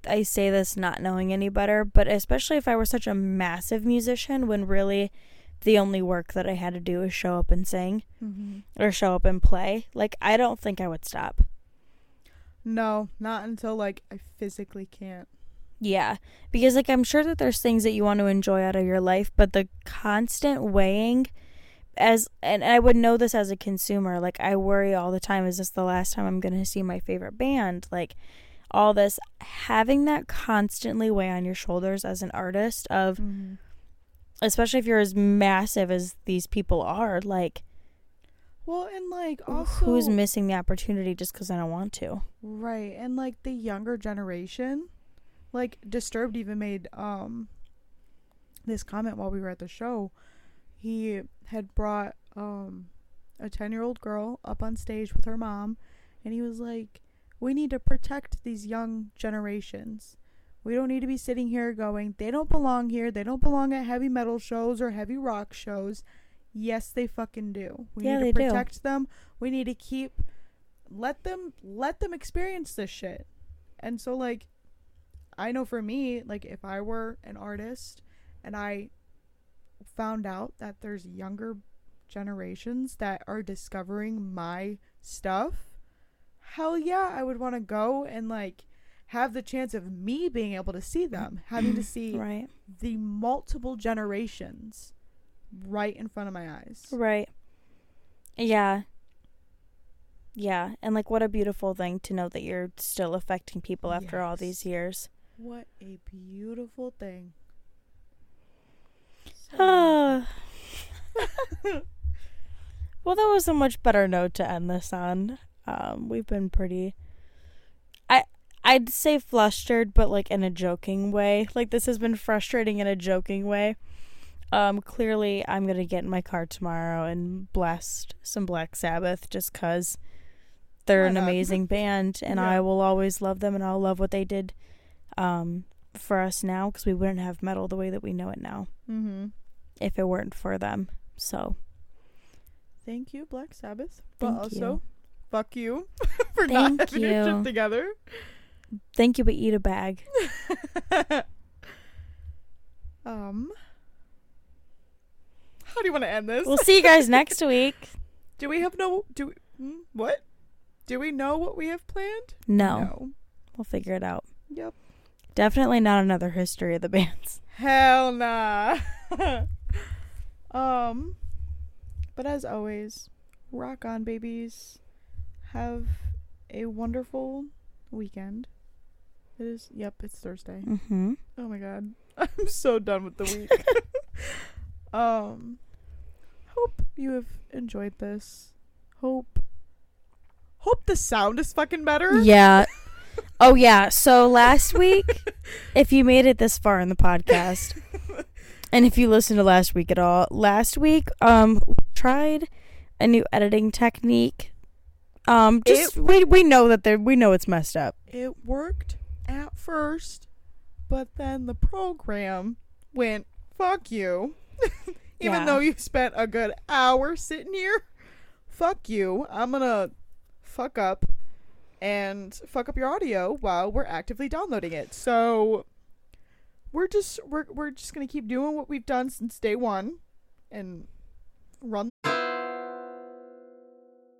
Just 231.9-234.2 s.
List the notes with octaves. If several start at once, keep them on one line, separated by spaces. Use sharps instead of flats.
B3 E4 F4 C5